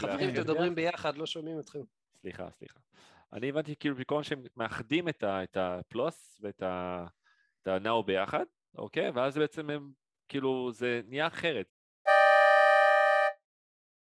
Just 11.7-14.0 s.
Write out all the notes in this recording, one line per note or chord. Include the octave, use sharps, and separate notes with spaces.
D5 D#5 G5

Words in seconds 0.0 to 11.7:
חברים, לאחד. תדברים ביחד, לא שומעים אתכם. סליחה, סליחה. אני הבנתי כאילו בעיקרון שהם מאחדים את, הפלוס ואת הנאו ביחד, אוקיי? ואז בעצם הם, כאילו, זה נהיה אחרת.